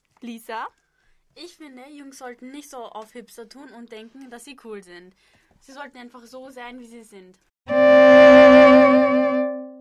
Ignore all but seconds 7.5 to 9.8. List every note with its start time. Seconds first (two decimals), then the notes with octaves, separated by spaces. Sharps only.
7.72 C4 D5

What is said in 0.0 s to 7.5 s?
Lisa? Ich finde, Jungs sollten nicht so auf Hipster tun und denken, dass sie cool sind. Sie sollten einfach so sein, wie sie sind.